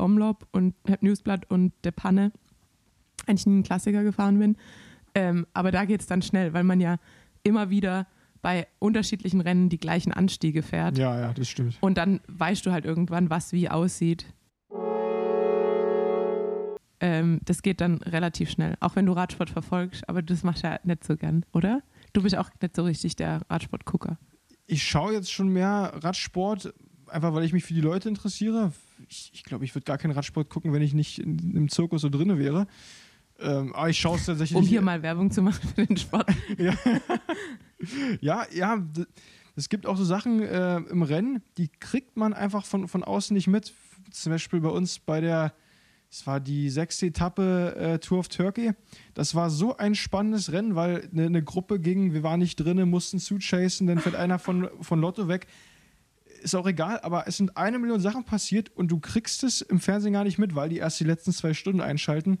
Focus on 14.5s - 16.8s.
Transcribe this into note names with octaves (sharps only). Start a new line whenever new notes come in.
F#3 A3 G#4